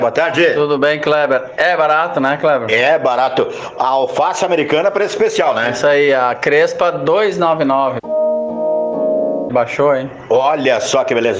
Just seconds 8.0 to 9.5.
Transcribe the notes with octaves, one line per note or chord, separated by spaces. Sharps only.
A#3 D#4 G#4
F3 A#3 D#4
D3 F3 G#3 C#4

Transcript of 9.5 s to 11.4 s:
Baixou, hein? Olha só que beleza.